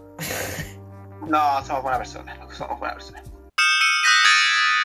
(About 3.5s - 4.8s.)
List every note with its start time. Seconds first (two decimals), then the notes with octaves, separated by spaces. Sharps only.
3.58 D#6 F6 G6 C#7 E7
3.81 E6 C#7 D#7
4.03 D#6 F#6 G6 A#6 B6 D#7
4.25 D#6 G#6 A6 D7